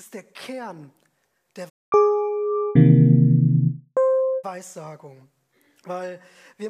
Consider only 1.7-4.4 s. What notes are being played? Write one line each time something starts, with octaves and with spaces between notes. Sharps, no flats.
G#4 D6
C3 D#3 E3 A#3
C5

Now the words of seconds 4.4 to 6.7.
Weissagung. Weil wir